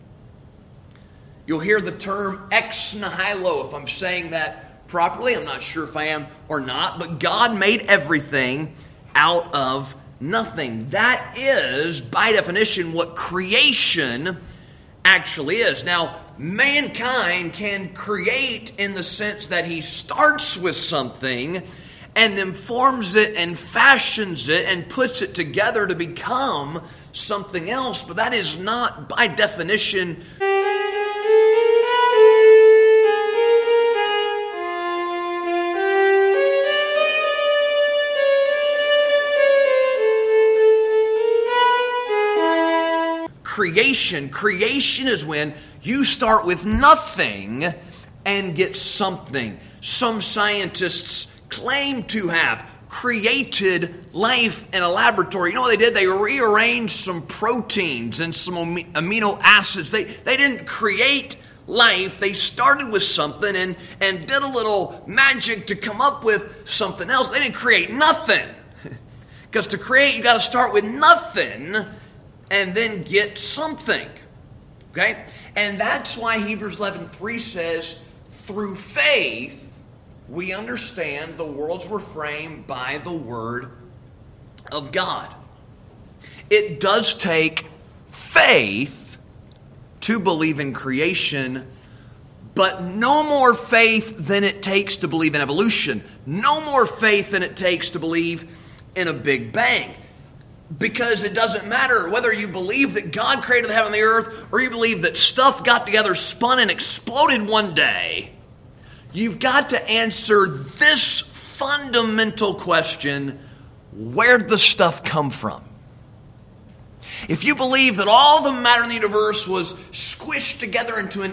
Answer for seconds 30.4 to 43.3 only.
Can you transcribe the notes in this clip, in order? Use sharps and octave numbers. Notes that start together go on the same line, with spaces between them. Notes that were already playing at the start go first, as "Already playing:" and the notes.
Already playing: G4
G#4
G#4
A4
A#4
B4
A4
G#4
A#4
A#4
G#4
F4
F4
G4
C#5
D5
D#5
D5
C#5
D5
D5
D5
C#5
C5
A4
A4
A4
A4
A#4
B4
G#4
E4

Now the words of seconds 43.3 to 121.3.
creation. Creation is when you start with nothing and get something. Some scientists claim to have created life in a laboratory. You know what they did? They rearranged some proteins and some amino acids. They, they didn't create life. They started with something and, and did a little magic to come up with something else. They didn't create nothing. Because to create, you got to start with nothing and then get something. Okay? And that's why Hebrews 11 3 says, through faith, we understand the worlds were framed by the Word of God. It does take faith to believe in creation, but no more faith than it takes to believe in evolution. No more faith than it takes to believe in a Big Bang. Because it doesn't matter whether you believe that God created the heaven and the earth or you believe that stuff got together, spun, and exploded one day you've got to answer this fundamental question where'd the stuff come from? If you believe that all the matter in the universe was squished together into an